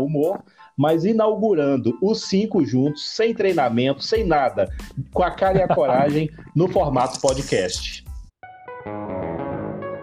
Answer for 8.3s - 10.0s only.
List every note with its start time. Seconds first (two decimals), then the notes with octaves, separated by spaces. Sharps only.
8.43 F#5
8.68 B4
8.86 G#2
9.09 F#2
9.22 E2
9.39 C#3
9.52 G#1
9.82 C#5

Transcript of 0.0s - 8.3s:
humor, mas inaugurando os cinco juntos, sem treinamento, sem nada, com a cara e a coragem, no formato podcast.